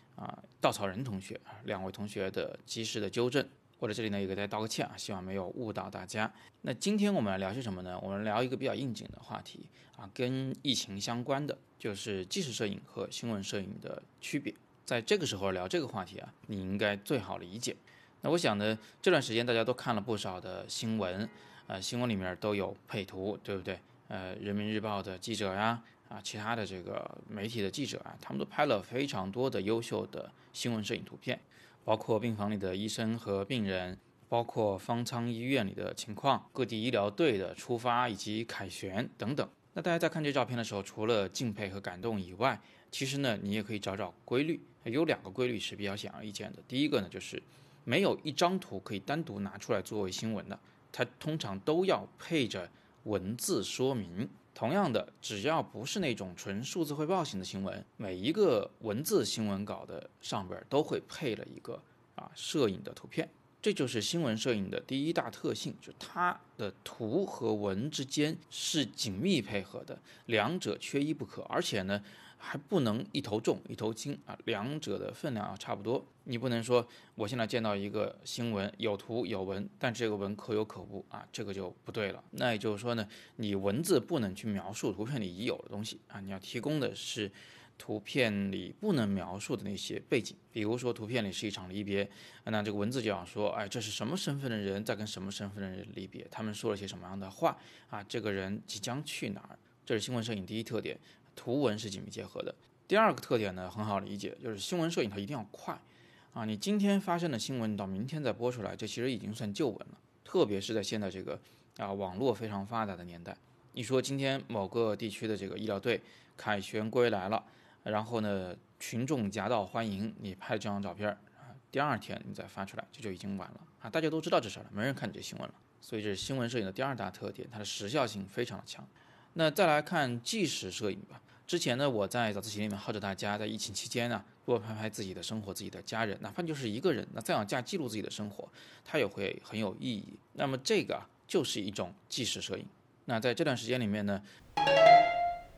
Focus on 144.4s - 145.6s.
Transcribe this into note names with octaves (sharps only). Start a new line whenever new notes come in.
G#5
C#5
E5
F5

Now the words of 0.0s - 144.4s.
啊稻草人同学两位同学的及时的纠正。我在这里呢也给大家道个歉啊，希望没有误导大家。那今天我们来聊些什么呢？我们聊一个比较应景的话题啊，跟疫情相关的，就是纪实摄影和新闻摄影的区别。在这个时候聊这个话题啊，你应该最好理解。那我想呢，这段时间大家都看了不少的新闻，呃，新闻里面都有配图，对不对？呃，人民日报的记者呀，啊，其他的这个媒体的记者啊，他们都拍了非常多的优秀的新闻摄影图片。包括病房里的医生和病人，包括方舱医院里的情况，各地医疗队的出发以及凯旋等等。那大家在看这照片的时候，除了敬佩和感动以外，其实呢，你也可以找找规律。有两个规律是比较显而易见的。第一个呢，就是没有一张图可以单独拿出来作为新闻的，它通常都要配着文字说明。同样的，只要不是那种纯数字汇报型的新闻，每一个文字新闻稿的上边都会配了一个啊摄影的图片。这就是新闻摄影的第一大特性，就它的图和文之间是紧密配合的，两者缺一不可。而且呢，还不能一头重一头轻啊，两者的分量要差不多。你不能说我现在见到一个新闻有图有文，但这个文可有可无啊，这个就不对了。那也就是说呢，你文字不能去描述图片里已有的东西啊，你要提供的是。图片里不能描述的那些背景，比如说图片里是一场离别，那这个文字就要说，哎，这是什么身份的人在跟什么身份的人离别？他们说了些什么样的话？啊，这个人即将去哪儿？这是新闻摄影第一特点，图文是紧密结合的。第二个特点呢，很好理解，就是新闻摄影它一定要快啊！你今天发生的新闻到明天再播出来，这其实已经算旧闻了。特别是在现在这个啊网络非常发达的年代，你说今天某个地区的这个医疗队凯旋归来了。然后呢，群众夹道欢迎你拍这张照片啊，第二天你再发出来，这就已经晚了啊！大家都知道这事儿了，没人看你这新闻了。所以这是新闻摄影的第二大特点，它的时效性非常的强。那再来看纪实摄影吧。之前呢，我在早自习里面号召大家在疫情期间呢，多拍拍自己的生活、自己的家人，哪怕就是一个人，那再往下记录自己的生活，它也会很有意义。那么这个就是一种纪实摄影。那在这段时间里面呢？